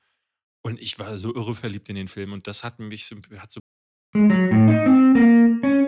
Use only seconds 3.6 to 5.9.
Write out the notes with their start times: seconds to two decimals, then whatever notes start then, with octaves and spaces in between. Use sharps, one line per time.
4.15 G#3
4.30 F#3
4.51 A2
4.68 D#4
4.86 C4
5.15 A#3
5.63 C#4